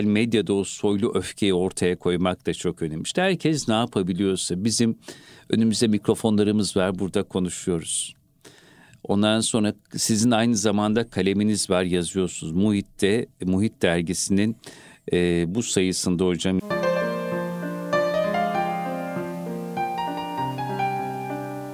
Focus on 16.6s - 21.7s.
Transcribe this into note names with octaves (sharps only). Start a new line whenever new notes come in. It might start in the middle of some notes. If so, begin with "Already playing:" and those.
Already playing: G#3
F3 D5
C5
D5
A#3
F3
D4
F3 D5
D#5
G#3
F5
F3 G5
C4
F3
A#3
F3 G5
A#5
D4
A#5
C3 A#5
G#5
G3
G5
C3
D4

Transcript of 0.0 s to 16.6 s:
medyada o soylu öfkeyi ortaya koymak da çok önemli. İşte herkes ne yapabiliyorsa bizim önümüzde mikrofonlarımız var burada konuşuyoruz. Ondan sonra sizin aynı zamanda kaleminiz var yazıyorsunuz. Muhit'te, Muhit dergisinin e, bu sayısında hocam